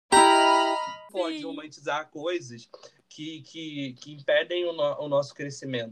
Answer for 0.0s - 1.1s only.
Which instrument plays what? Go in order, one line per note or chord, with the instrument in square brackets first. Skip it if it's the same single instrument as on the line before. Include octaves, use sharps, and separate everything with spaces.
[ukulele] E4 G4 [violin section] D#5 B5 F6 [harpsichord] A#5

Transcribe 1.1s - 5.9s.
pode romantizar coisas que, que, que impedem o, no, o nosso crescimento.